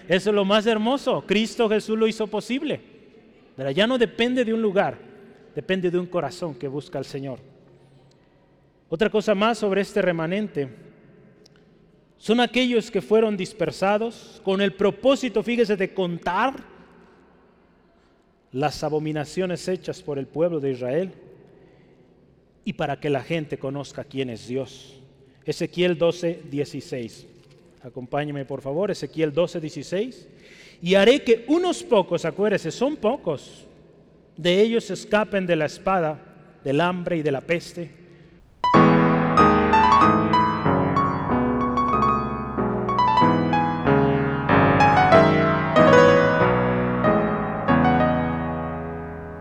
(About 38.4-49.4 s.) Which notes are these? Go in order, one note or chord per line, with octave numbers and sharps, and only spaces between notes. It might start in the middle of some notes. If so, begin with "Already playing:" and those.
B5
A1 A2 E3 G#3 B3 C#6
D#2 D#3 G#3 D#6
A5
B5
C#6
G#2 E3 A3 D#6
B5
G#1 F#2 C#3
C#6
C#2 B2 G#3 B3
C#6
C#6
C#6
C#2 B2 A3 D#6
C#6
D#6
B1 B2 G#3 B3
C#6
B5
A5
G#2 E3 B3 B5
G#5
D#2 C#3 G#3
G#1 F#2 C#3
G#5
F#5
F#2 D#3 G#3 E5
A1 G#2 E3 B3 D#5
C#5
B4
C#5
C#5
B1 B2 F#3 B3
A1 A2 G#3 D#5
E2 C#3 G#3 B3 C#5
F#5
D#5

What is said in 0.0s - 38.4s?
Eso es lo más hermoso. Cristo Jesús lo hizo posible. Ya no depende de un lugar, depende de un corazón que busca al Señor. Otra cosa más sobre este remanente son aquellos que fueron dispersados con el propósito, fíjese, de contar las abominaciones hechas por el pueblo de Israel y para que la gente conozca quién es Dios. Ezequiel 12, 16. Acompáñeme por favor, Ezequiel 12, 16. Y haré que unos pocos, acuérdense, son pocos, de ellos escapen de la espada, del hambre y de la peste.